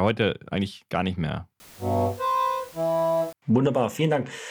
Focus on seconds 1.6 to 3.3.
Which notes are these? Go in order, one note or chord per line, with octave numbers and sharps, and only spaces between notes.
G2 B2 F#3
B4 C5
E3 E4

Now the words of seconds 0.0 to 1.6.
Heute eigentlich gar nicht mehr.